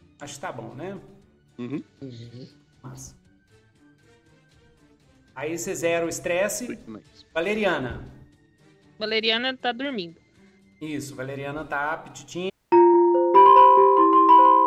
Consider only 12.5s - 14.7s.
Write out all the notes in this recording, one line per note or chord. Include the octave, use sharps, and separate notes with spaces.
F4 A#5
F4
C5
G4 B5
C6
C5 B5
G4
E4 C6
C6
E4
B5
C5
C6